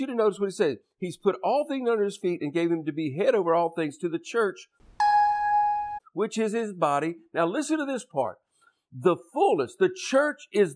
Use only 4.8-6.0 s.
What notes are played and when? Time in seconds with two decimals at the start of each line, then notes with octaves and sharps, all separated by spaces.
5.00 G#5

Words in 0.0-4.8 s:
you to notice what he says. He's put all things under his feet and gave him to be head over all things to the church,